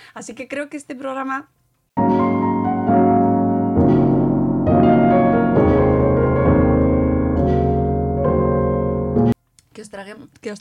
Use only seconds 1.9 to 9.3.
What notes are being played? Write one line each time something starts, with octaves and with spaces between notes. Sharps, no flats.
G#2 F#3 A#3 C#4 A#5
C6
A#5
F#5
G#2 F#3 A#3 C#4 F5
F#1 F2 D#3 F#3 A#3
F#1 F2 D#3 F#3 A#3 D#5
F5
D#5
C#5
A#4
F1 D#2 D#3 G#3 C4 C#5
C5
C#5
A#4
C5
C#5
F1 D#2 D#3 G#3 C4 C5
D#2 C#3 F#3
C#5
D#2 C#3 F#3 C5
A#2 G#3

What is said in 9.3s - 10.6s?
que os,